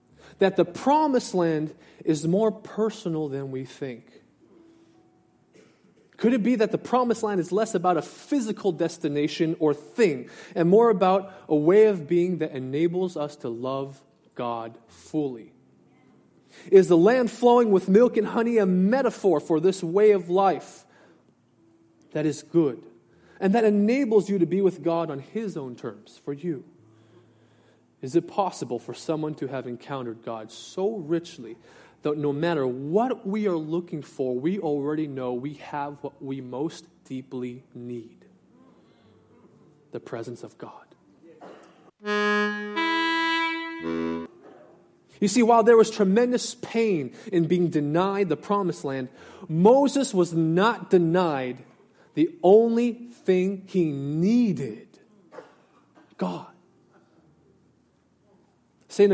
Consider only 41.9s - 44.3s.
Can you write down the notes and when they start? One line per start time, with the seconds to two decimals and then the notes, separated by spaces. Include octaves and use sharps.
42.02 G#3
42.77 E4
43.82 E2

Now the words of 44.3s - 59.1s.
You see, while there was tremendous pain in being denied the promised land, Moses was not denied the only thing he needed God. St.